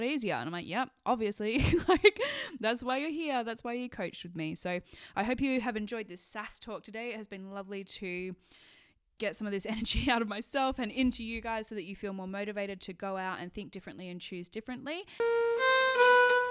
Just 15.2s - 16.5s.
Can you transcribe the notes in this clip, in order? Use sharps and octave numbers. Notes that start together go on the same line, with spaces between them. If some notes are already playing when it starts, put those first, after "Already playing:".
Already playing: A#4
C5
B4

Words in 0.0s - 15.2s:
easier. And I'm like, yep, obviously, like that's why you're here. That's why you coached with me. So I hope you have enjoyed this sass talk today. It has been lovely to get some of this energy out of myself and into you guys so that you feel more motivated to go out and think differently and choose differently.